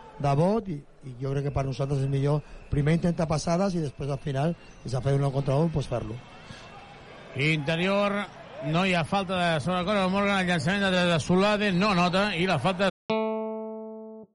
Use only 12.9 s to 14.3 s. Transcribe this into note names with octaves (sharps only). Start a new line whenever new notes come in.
A3